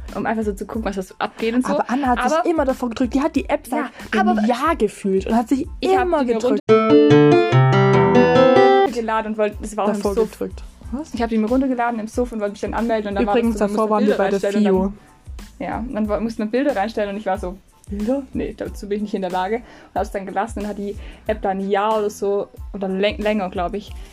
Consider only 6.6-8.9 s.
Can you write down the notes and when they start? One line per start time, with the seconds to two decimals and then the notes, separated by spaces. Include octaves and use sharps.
6.69 A3
6.90 D4
7.10 D3
7.31 F4
7.52 C3
7.73 G3
7.93 E2
8.15 B3
8.35 C4
8.56 G4